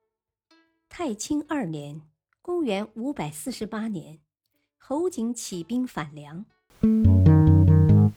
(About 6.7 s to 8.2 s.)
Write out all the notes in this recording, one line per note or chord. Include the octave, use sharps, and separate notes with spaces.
A3
F#2
D#3
F#2
D#3
G#2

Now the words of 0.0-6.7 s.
太清二年（公元五百四十八年），侯景起兵反梁，